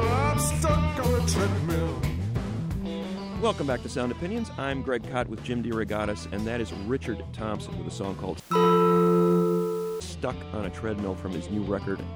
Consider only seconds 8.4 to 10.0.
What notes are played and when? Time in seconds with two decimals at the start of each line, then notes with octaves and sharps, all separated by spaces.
8.51 F3 A4 B5 E6